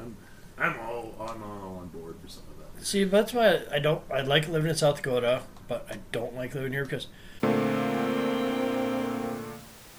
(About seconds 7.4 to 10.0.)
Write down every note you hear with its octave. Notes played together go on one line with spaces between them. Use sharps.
A#2 D3 A3 A#3 C4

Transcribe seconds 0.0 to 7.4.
I'm, I'm all, I'm all on board for some of that. See, that's why I don't. I like living in South Dakota, but I don't like living here because